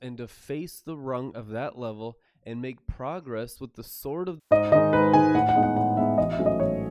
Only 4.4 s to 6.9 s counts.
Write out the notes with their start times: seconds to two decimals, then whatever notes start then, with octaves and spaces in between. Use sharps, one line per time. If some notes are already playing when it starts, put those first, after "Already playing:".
4.51 G#2 D#5
4.72 D#3 G#3 D#4 D#5
4.93 G#2 B4
5.14 D#3 G#3 D#4 G#5
5.35 A2 F#5
5.49 F#5
5.55 G#3 B3 D#4
5.63 F#5
5.76 A2 F#5
5.97 G#3 B3 D#4 E5
6.18 A1 D#5
6.32 E5
6.39 G#2 F#3 A3 C#4
6.46 D#5
6.60 A1 C#5